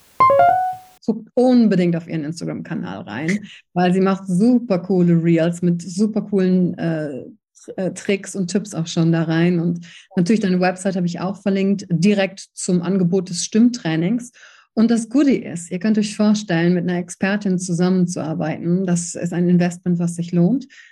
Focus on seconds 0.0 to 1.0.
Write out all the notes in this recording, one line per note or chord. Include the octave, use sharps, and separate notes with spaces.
C6
C#5
F5
F#5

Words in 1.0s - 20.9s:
Guckt unbedingt auf ihren Instagram-Kanal rein, weil sie macht super coole Reels mit super coolen äh, äh, Tricks und Tipps auch schon da rein. Und natürlich deine Website habe ich auch verlinkt, direkt zum Angebot des Stimmtrainings. Und das Goodie ist, ihr könnt euch vorstellen, mit einer Expertin zusammenzuarbeiten. Das ist ein Investment, was sich lohnt.